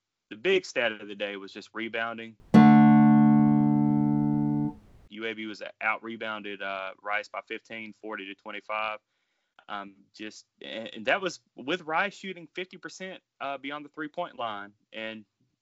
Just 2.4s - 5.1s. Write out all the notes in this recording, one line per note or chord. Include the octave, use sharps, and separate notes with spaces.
D3 A3